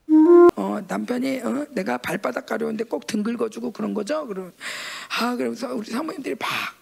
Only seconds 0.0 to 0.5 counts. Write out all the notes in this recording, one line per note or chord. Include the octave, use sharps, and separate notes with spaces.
D#4
F4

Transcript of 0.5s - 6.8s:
어, 남편이 어, 내가 발바닥 가려운데 꼭 등 긁어주고 그런 거죠. 그럼 아 그러면서 우리 사모님들이 막